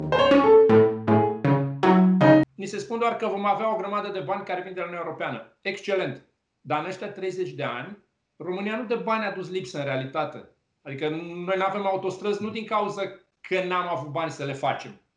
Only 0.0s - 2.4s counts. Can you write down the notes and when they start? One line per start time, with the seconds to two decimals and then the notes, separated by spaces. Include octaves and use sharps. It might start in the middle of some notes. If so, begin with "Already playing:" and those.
Already playing: D#2
0.12 C5
0.19 C#5
0.31 C#4
0.44 A4
0.69 A2
1.07 A2 G#4
1.45 C#3
1.83 F#3 E4
2.21 C#3 D#4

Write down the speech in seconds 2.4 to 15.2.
Ni se spun doar că vom avea o grămadă de bani care vin de la Uniunea Europeană. Excelent. Dar în ăștia 30 de ani, România nu de bani a dus lipsă în realitate. Adică noi nu avem autostrăzi nu din cauza că n-am avut bani să le facem.